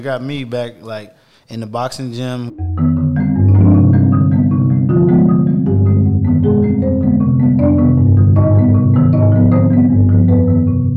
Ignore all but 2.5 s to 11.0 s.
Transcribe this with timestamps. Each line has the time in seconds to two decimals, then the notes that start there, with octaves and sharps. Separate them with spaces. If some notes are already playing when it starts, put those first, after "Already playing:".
Already playing: D#4
2.59 F2
2.78 D#3 B3
2.97 D3
3.16 G3 C4
3.36 G2
3.48 D#4
3.55 F3 G#3 C4
3.61 D4
3.74 C3 D#4
3.93 G3 C4
4.13 D3
4.32 G3 B3
4.51 C3 D#4
4.70 G3 C4
4.89 D3 F3 F4
5.09 F3 G#3 B3
5.28 D3
5.47 G3 C4
5.66 G2 G3 G4
5.86 D3 G#3 C4
6.05 F2
6.25 D#3 B3
6.43 B2 G#3 G#4
6.63 G3 C4
6.82 F2 C4 C5
7.01 D3 G#3 B3
7.20 C3
7.40 G3 B3
7.59 F2 D4 D5
7.78 C3 D#3 B3
7.98 G2
8.17 D3 G3
8.36 G#2 D#4 D#5
8.55 G3 B3
8.75 C3
8.94 D#3 B3
9.13 G#2 D#4 D#5
9.32 F3 B3
9.52 D3 C4 C5
9.70 G3 B3
9.90 G2
10.09 F3 B3
10.28 F2 B3 B4
10.48 D#3 B3
10.67 C3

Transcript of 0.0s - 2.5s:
It got me back like in the boxing gym.